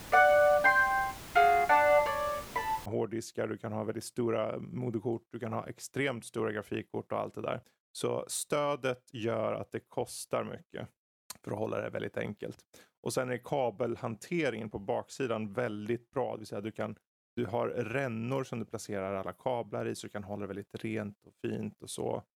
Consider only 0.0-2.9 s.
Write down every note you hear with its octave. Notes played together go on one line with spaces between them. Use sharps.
D5 F#5
G5 C6
F4 F#4 G#4
D4 D5 F#5 A5
C#5 D5
A5 B5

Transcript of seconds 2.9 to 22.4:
hårddiskar, du kan ha väldigt stora moderkort, du kan ha extremt stora grafikkort och allt det där. Så stödet gör att det kostar mycket för att hålla det väldigt enkelt. Och sen är kabelhanteringen på baksidan väldigt bra. Det vill säga du, kan, du har rännor som du placerar alla kablar i så du kan hålla det väldigt rent och fint och så.